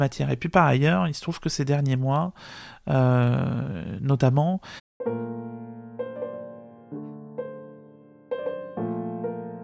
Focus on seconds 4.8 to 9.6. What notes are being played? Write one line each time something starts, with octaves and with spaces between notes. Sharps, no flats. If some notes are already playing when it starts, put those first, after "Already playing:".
C5
A#2 A3 A#4
C5
D5
C5
D5
D3 A3
C5
C5
D5
C5
A#2 F3 A3
A#4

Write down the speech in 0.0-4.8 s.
matière. Et puis par ailleurs, il se trouve que ces derniers mois, euh, notamment,